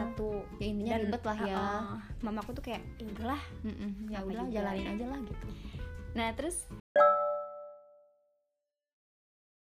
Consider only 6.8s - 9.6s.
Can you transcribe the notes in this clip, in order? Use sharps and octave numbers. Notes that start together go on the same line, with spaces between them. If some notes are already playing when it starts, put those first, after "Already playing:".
D5 F#5 G#5 E6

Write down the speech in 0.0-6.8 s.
satu. Ya intinya Dan- ribet lah ya. Uh-uh. mamaku tuh kayak ya udahlah. Mm-mm, ya Apa udah juga. jalanin aja lah gitu. Nah terus